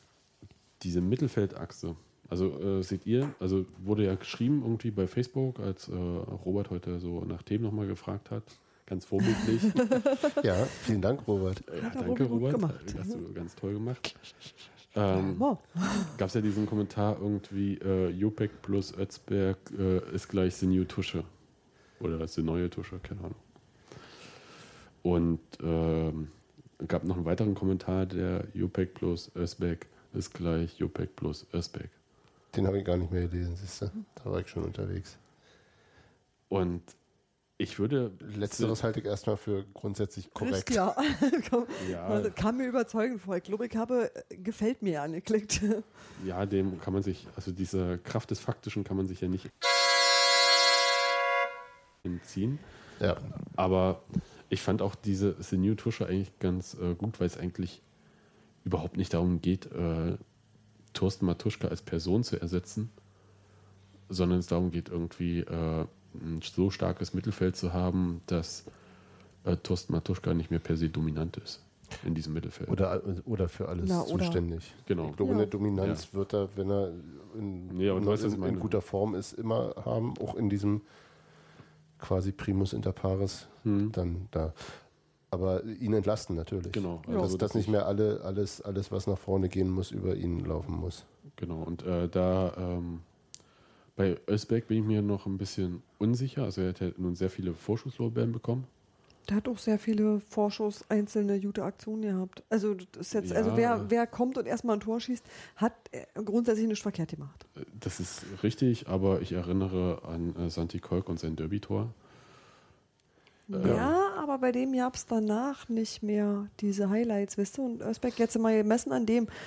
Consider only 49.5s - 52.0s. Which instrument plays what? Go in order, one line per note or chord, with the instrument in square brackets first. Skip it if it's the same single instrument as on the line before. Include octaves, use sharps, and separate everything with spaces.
[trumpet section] E4 [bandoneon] B4 C#5 F5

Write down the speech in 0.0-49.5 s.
diese Mittelfeldachse. Also äh, seht ihr, also wurde ja geschrieben irgendwie bei Facebook, als äh, Robert heute so nach Themen nochmal gefragt hat. Ganz vorbildlich. Ja, vielen Dank, Robert. ja, Hat der danke, Robby gut Robert. gemacht. Hast du ganz toll gemacht. Ähm, Wow. Gab es ja diesen Kommentar irgendwie, äh, Jopek plus Özberg äh, ist gleich die New Tusche. Oder ist die neue Tusche, keine Ahnung. Und ähm, gab noch einen weiteren Kommentar, der Jopek plus Özberg ist gleich Jopek plus Özberg. Den habe ich gar nicht mehr gelesen, siehst du? Da war ich schon unterwegs. Und ich würde. Letzteres halte ich erstmal für grundsätzlich korrekt. Ja. Komm, Ja. Kam mir überzeugend vor. Ich glaube, ich habe äh, gefällt mir angeklickt. Ja, dem kann man sich, also dieser Kraft des Faktischen kann man sich ja nicht